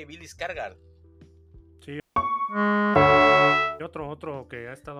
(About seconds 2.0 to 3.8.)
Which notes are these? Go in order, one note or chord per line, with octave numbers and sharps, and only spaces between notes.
C#6
G#3
D2 C#5 E5